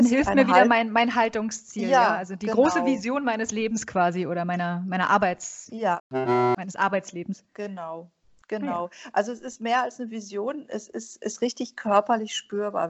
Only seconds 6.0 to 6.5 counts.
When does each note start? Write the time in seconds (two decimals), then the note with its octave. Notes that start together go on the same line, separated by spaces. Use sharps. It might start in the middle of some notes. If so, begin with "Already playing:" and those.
6.14 C3
6.26 B2